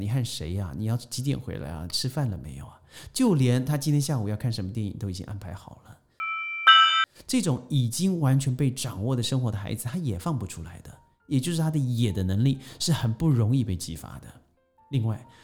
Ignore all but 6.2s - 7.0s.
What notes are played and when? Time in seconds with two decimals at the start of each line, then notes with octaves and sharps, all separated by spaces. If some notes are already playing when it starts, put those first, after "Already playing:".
Already playing: E6 D7
6.67 E6 G6 B6 F#7